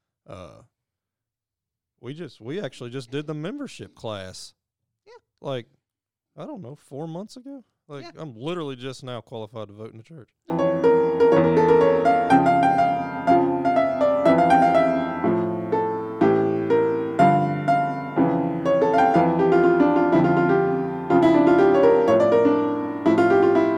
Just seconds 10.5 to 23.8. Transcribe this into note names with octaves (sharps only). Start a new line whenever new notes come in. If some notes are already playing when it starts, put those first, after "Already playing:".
Already playing: F2 E3
C#5
A#4
A#4
E2 E3 C#5
A#4
A4
A#4
C#5
F5
F2 C#3 F3 G5
F5
G5
F5
F2 C#3 F3 F5
F5
E5
D5
F2 E3 E5
F5
G5
F5
E5
A2 F3
A4
A2 E3 G4
A#4
G2 D3 F3 F5
F5
F2 C#3 E3
C#5
A4
F5
G5
F2 E3 F5
G4
F4
F4
D4
F4
F2 D3 F3 E4
F4
F4
G4
F2 C#3 F3 F4
E4
D4
F4
G4
C#5
A#4
A2 F3 C#5
D5
A#4
D4
A2 F3 E4
F4
G4
F4
E4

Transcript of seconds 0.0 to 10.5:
uh, we just we actually just did the membership class. Yeah. Like, I don't know, four months ago. Like, Yeah. I'm literally just now qualified to vote in the church.